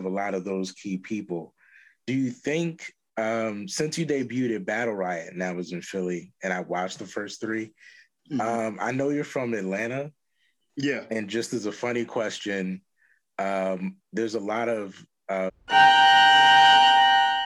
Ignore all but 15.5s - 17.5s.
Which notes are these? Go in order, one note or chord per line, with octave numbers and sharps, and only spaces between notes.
G5 A#5 F#6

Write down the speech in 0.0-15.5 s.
a lot of those key people. Do you think um, since you debuted at Battle Riot and that was in Philly, and I watched the first 3 mm-hmm. um, I know you're from Atlanta. Yeah. And just as a funny question, um, there's a lot of uh,